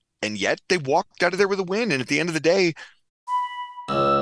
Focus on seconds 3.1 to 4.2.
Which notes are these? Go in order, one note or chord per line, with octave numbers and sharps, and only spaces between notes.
B5
C#2 E6